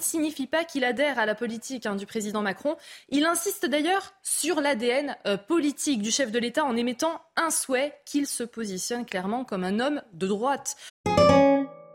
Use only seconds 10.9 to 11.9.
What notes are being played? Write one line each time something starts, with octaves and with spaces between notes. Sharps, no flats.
G#4
D5
C#4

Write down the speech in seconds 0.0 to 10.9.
signifie pas qu'il adhère à la politique hein, du président Macron. Il insiste d'ailleurs sur l'ADN euh, politique du chef de l'État en émettant un souhait qu'il se positionne clairement comme un homme de droite.